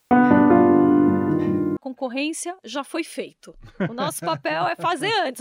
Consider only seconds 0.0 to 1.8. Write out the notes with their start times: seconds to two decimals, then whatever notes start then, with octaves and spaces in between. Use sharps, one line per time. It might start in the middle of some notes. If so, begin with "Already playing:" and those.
0.11 D3 B3
0.30 G2 D4
0.49 G2 F4
0.69 D3
0.88 D3
1.07 G2
1.27 D#3
1.47 G2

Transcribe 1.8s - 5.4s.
concorrência, já foi feito. O nosso papel é fazer antes.